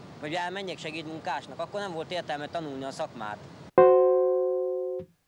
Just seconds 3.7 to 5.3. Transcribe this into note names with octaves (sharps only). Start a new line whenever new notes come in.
F#4 C5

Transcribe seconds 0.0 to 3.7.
Vagy elmenjek segédmunkásnak, akkor nem volt értelme tanulni a szakmát.